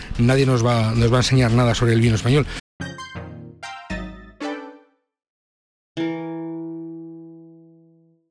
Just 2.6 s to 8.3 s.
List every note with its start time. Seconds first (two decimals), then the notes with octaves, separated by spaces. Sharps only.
2.80 F2 C#3 G6 A#6
2.98 C6 G6
3.15 F2 A#2 D#3
3.63 F5 G5 A#5 C6 E6
3.90 G#1 F#3 D#4 D#5 E5 A6
4.40 C#4 D4 A4 B4 D5 G5
5.97 E3 A#4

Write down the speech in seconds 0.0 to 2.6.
nadie nos va, nos va a enseñar nada sobre el vino español,